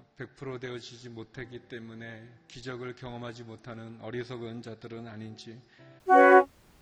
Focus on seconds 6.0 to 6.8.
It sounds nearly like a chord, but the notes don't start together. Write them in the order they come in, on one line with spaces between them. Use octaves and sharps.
F#4 C#4 B4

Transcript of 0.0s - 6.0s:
100% 되어지지 못했기 때문에 기적을 경험하지 못하는 어리석은 자들은 아닌지,